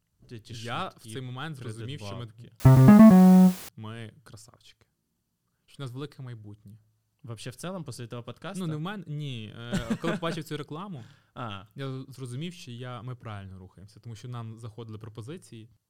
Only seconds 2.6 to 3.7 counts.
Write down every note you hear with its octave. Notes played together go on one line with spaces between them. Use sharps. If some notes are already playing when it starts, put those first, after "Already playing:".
C3
C3
G#3
A3
F#3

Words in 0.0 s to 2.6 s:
эти я в швидкі цей момент зрозумів, що ми, кредит-бабки?